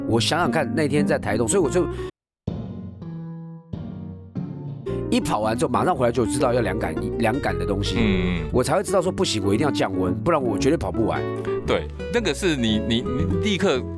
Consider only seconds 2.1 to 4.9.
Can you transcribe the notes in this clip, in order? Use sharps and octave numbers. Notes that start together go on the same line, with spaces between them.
F#2 A#2 G#3
E3
F#2 D#3 A#3
D2 C#3 F3 C4
A2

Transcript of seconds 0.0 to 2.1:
我想想看，那天在台东，所以我就